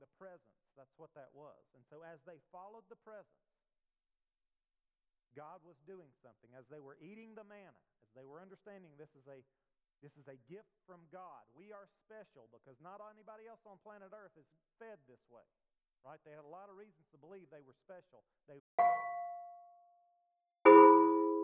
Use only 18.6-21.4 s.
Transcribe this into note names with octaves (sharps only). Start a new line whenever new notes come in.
F5 C#6
E4 G#4 C5 B5 D#6